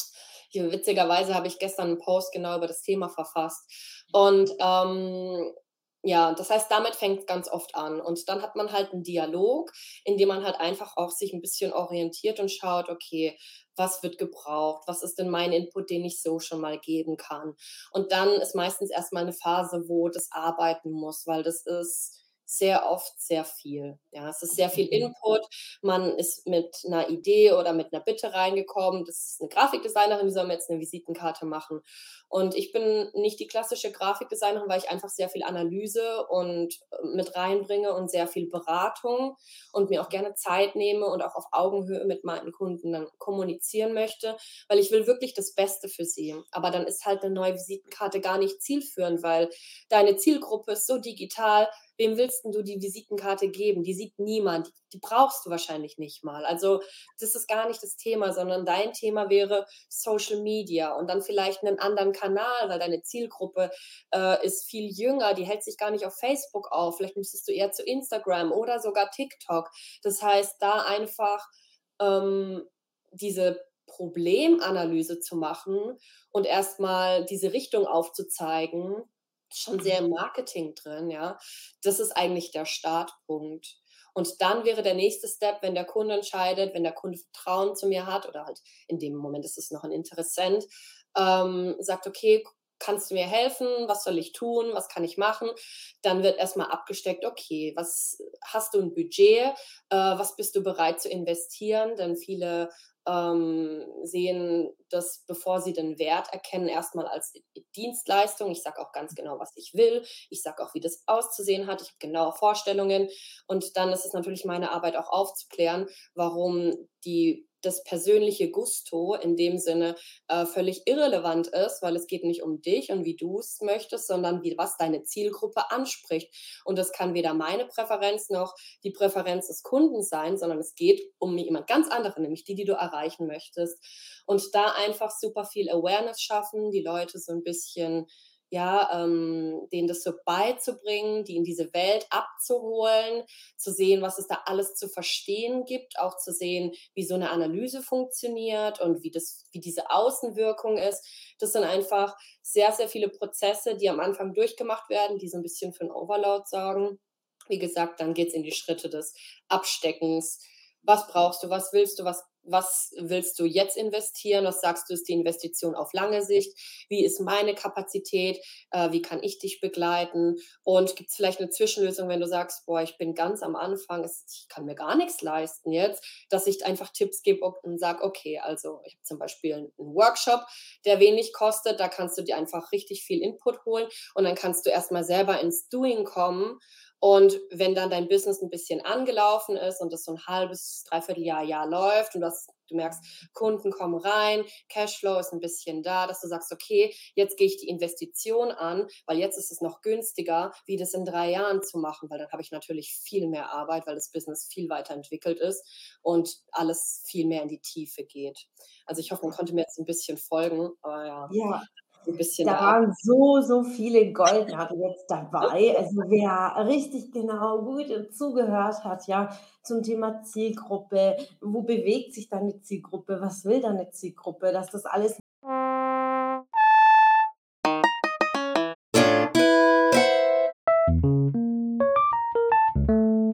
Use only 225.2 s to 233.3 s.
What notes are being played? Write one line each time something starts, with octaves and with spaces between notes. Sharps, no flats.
C4
A5
D#3
A#5
D#5
D#5
C#4
E3
A2 C#4 D4 F4 A4
E4 B4
C5 E5 F#5
E5
E2
C#3
A#3
C#5
D6
A#5
A#4
A5
C#2
A3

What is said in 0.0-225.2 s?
Hier, witzigerweise habe ich gestern einen Post genau über das Thema verfasst. Und ähm, ja, das heißt, damit fängt ganz oft an. Und dann hat man halt einen Dialog, in dem man halt einfach auch sich ein bisschen orientiert und schaut, okay, was wird gebraucht, was ist denn mein Input, den ich so schon mal geben kann. Und dann ist meistens erstmal eine Phase, wo das arbeiten muss, weil das ist sehr oft sehr viel. Ja, es ist sehr viel. Input. Man ist mit einer Idee oder mit einer Bitte reingekommen. Das ist eine Grafikdesignerin, die soll mir jetzt eine Visitenkarte machen. Und ich bin nicht die klassische Grafikdesignerin, weil ich einfach sehr viel Analyse und äh, mit reinbringe und sehr viel Beratung und mir auch gerne Zeit nehme und auch auf Augenhöhe mit meinen Kunden dann kommunizieren möchte, weil ich will wirklich das Beste für sie. Aber dann ist halt eine neue Visitenkarte gar nicht zielführend, weil deine Zielgruppe ist so digital, wem willst du die Visitenkarte geben? Die sieht niemand. Die brauchst du wahrscheinlich nicht mal. Also das ist gar nicht das Thema, sondern dein Thema wäre Social Media und dann vielleicht einen anderen Kanal, weil deine Zielgruppe äh, ist viel jünger, die hält sich gar nicht auf Facebook auf. Vielleicht müsstest du eher zu Instagram oder sogar TikTok. Das heißt, da einfach ähm, diese Problemanalyse zu machen und erstmal diese Richtung aufzuzeigen, schon sehr im Marketing drin, ja. Das ist eigentlich der Startpunkt. Und dann wäre der nächste Step, wenn der Kunde entscheidet, wenn der Kunde Vertrauen zu mir hat oder halt in dem Moment ist es noch ein Interessent, ähm, sagt, okay, kannst du mir helfen? Was soll ich tun? Was kann ich machen? Dann wird erstmal abgesteckt, okay, was hast du ein Budget? Äh, was bist du bereit zu investieren? Denn viele ähm, sehen das, bevor sie den Wert erkennen, erstmal als Dienstleistung. Ich sage auch ganz genau, was ich will. Ich sage auch, wie das auszusehen hat. Ich habe genaue Vorstellungen. Und dann ist es natürlich meine Arbeit auch aufzuklären, warum die das persönliche Gusto in dem Sinne äh, völlig irrelevant ist, weil es geht nicht um dich und wie du es möchtest, sondern wie was deine Zielgruppe anspricht. Und das kann weder meine Präferenz noch die Präferenz des Kunden sein, sondern es geht um jemand ganz anderen, nämlich die, die du erreichen möchtest. Und da einfach super viel Awareness schaffen, die Leute so ein bisschen ja, ähm, denen das so beizubringen, die in diese Welt abzuholen, zu sehen, was es da alles zu verstehen gibt, auch zu sehen, wie so eine Analyse funktioniert und wie das, wie diese Außenwirkung ist. Das sind einfach sehr, sehr viele Prozesse, die am Anfang durchgemacht werden, die so ein bisschen für ein Overload sorgen. Wie gesagt, dann geht's in die Schritte des Absteckens. Was brauchst du? Was willst du? Was was willst du jetzt investieren? Was sagst du, ist die Investition auf lange Sicht? Wie ist meine Kapazität? Äh, wie kann ich dich begleiten? Und gibt es vielleicht eine Zwischenlösung, wenn du sagst, boah, ich bin ganz am Anfang, ich kann mir gar nichts leisten jetzt, dass ich einfach Tipps gebe und sage, okay, also ich habe zum Beispiel einen Workshop, der wenig kostet, da kannst du dir einfach richtig viel Input holen und dann kannst du erstmal selber ins Doing kommen und wenn dann dein Business ein bisschen angelaufen ist und das so ein halbes, dreiviertel Jahr, Jahr läuft und du, hast, du merkst, Kunden kommen rein, Cashflow ist ein bisschen da, dass du sagst, okay, jetzt gehe ich die Investition an, weil jetzt ist es noch günstiger, wie das in drei Jahren zu machen, weil dann habe ich natürlich viel mehr Arbeit, weil das Business viel weiterentwickelt ist und alles viel mehr in die Tiefe geht. Also ich hoffe, man konnte mir jetzt ein bisschen folgen, aber ja. Ja, ein bisschen da, da waren so, so viele Goldnadel jetzt dabei. Also wer richtig genau gut zugehört hat, ja, zum Thema Zielgruppe, wo bewegt sich deine Zielgruppe, was will deine Zielgruppe, dass das alles